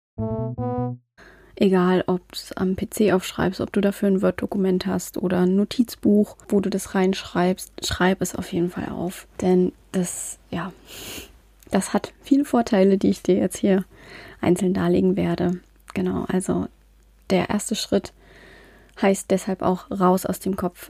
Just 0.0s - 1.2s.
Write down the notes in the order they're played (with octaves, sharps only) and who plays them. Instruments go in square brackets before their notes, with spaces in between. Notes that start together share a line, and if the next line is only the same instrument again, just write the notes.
[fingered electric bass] A2 [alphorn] A3
[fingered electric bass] A#2
B2
[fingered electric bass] A#2 [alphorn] B3
[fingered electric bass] B2